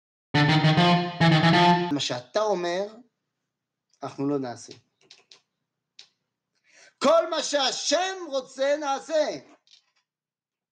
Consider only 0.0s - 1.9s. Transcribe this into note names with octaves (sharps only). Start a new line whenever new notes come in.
D3
D#3
D#3
F3
E3
D#3
E3
F3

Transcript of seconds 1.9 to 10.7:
מה שאתה אומר, אנחנו לא נעשה. כל מה שהשם רוצה נעשה.